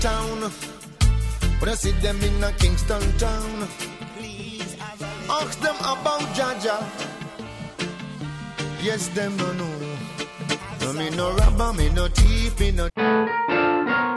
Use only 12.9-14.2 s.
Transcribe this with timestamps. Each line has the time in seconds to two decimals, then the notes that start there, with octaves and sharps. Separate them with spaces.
12.97 A3 G#4 A4 B4 C#5 F#5
13.27 A#4
13.48 D4 F4 A4 C5 D5 F5
13.86 B3 A#4 C5 C#5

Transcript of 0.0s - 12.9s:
town. But I see them in a Kingston town. Ask them about Jah Jah. Yes, them no know. No, me no robber, me no thief, me no